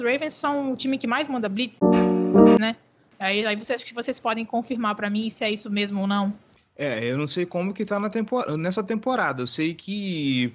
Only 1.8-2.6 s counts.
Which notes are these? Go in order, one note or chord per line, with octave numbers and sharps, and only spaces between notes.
F#3 A#3 D4
G3 A#3 D#4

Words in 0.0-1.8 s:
Ravens são o time que mais manda blitz,